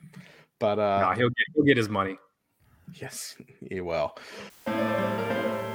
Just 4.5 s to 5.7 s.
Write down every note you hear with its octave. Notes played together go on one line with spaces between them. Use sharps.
A2 C5
D5
C5
G3
A#4
A2 C5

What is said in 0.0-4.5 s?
But uh, no, he'll get he'll get his money. Yes, he will.